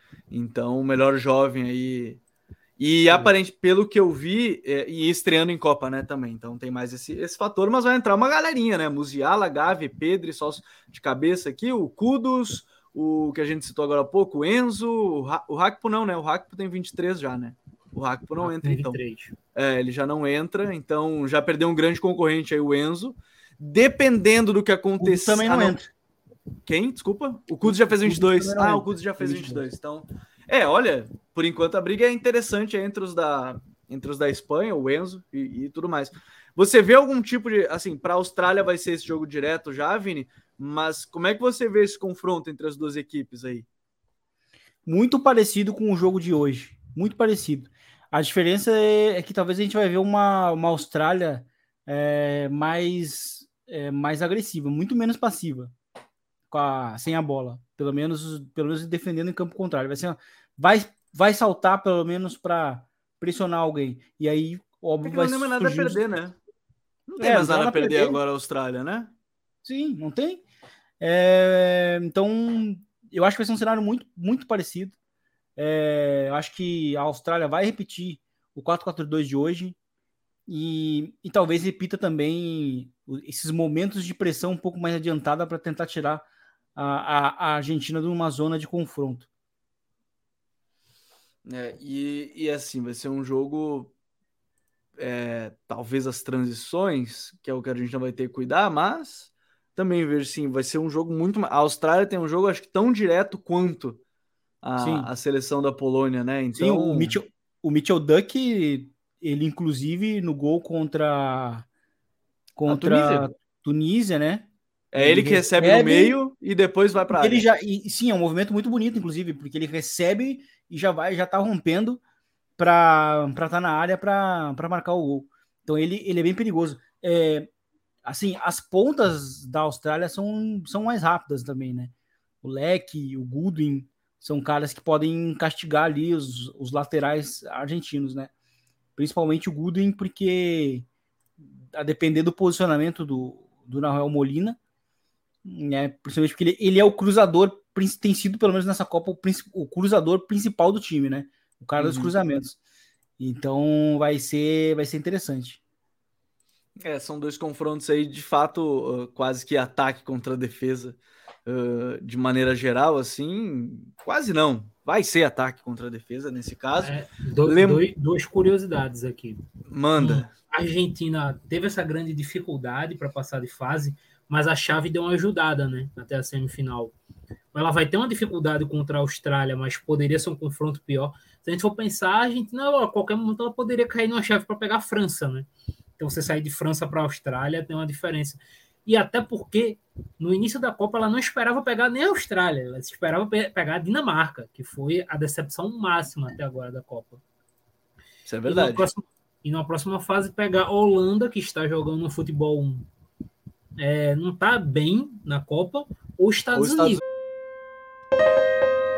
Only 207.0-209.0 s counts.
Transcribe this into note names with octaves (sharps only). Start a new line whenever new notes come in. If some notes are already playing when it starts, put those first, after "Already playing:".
Already playing: C5
C5
D#5
C5
C5
C5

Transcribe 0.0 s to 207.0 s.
Então, o melhor jovem aí e aparente, pelo que eu vi, é, e estreando em Copa, né, também. Então tem mais esse, esse fator, mas vai entrar uma galerinha, né? Musiala, Gavi, Pedro, só de cabeça aqui, o Kudos, o que a gente citou agora há pouco, o Enzo, o, Hakpo não, né? O Hakpo tem 23 já, né? O Hakpo não entra, então. É, ele já não entra, então já perdeu um grande concorrente aí, o Enzo. Dependendo do que acontecer. Também não, ah, não entra. Quem? Desculpa? O Kudos já fez 22. Ah, o Kudos já fez 22. Então, é, olha, por enquanto a briga é interessante entre os da, entre os da Espanha, o Enzo e, e tudo mais. Você vê algum tipo de. Assim, para a Austrália vai ser esse jogo direto já, Vini? Mas como é que você vê esse confronto entre as duas equipes aí? Muito parecido com o jogo de hoje. Muito parecido. A diferença é, é que talvez a gente vai ver uma, uma Austrália é, mais, é, mais agressiva, muito menos passiva, a, sem a bola pelo menos, pelo menos defendendo em campo contrário. Vai, ser, vai, vai saltar pelo menos para pressionar alguém. E aí, óbvio, vai Não tem nada a perder, né? Não tem é, mais nada a perder, perder, agora a Austrália, né? Sim, não tem. É, então, eu acho que vai ser um cenário muito, muito parecido. É, acho que a Austrália vai repetir o 4-4-2 de hoje e, e talvez repita também esses momentos de pressão um pouco mais adiantada para tentar tirar a, a, Argentina numa zona de confronto. É, e, e assim, vai ser um jogo. É, talvez as transições, que é o que a não vai ter que cuidar, mas também vejo sim, vai ser um jogo muito. A Austrália tem um jogo, acho que tão direto quanto a, a seleção da Polônia, né? Então, sim, o Mitchell, o Mitchell Duck, ele inclusive no gol contra contra Tunísia. Tunísia, né? É ele, que recebe, recebe, no meio e depois vai para ele já e, sim é um movimento muito bonito inclusive porque ele recebe e já vai já tá rompendo para para estar tá na área para marcar o gol então ele ele é bem perigoso é, assim as pontas da Austrália são são mais rápidas também né o Leque o Goodwin são caras que podem castigar ali os, os laterais argentinos né principalmente o Goodwin porque a depender do posicionamento do do Nahuel Molina né? Principalmente porque ele, ele é o cruzador, tem sido, pelo menos nessa Copa, o, o cruzador principal do time, né? O cara uhum. dos cruzamentos. Então vai ser, vai ser interessante. É, são dois confrontos aí, de fato, quase que ataque contra defesa, uh, de maneira geral, assim, quase não. Vai ser ataque contra a defesa nesse caso. É, do, Lem... dois, duas curiosidades aqui. Manda. a Argentina teve essa grande dificuldade para passar de fase, mas a chave deu uma ajudada, né, até a semifinal. Ela vai ter uma dificuldade contra a Austrália, mas poderia ser um confronto pior. Se a gente for pensar, a gente não, a qualquer momento ela poderia cair numa chave para pegar a França, né? Então você sair de França para a Austrália tem uma diferença. E até porque no início da Copa ela não esperava pegar nem a Austrália, ela esperava pe pegar a Dinamarca, que foi a decepção máxima até agora da Copa. Isso é verdade. E, próxima, e na próxima fase pegar a Holanda, que está jogando um futebol é, não está bem na Copa, ou Estados, ou Estados Unidos.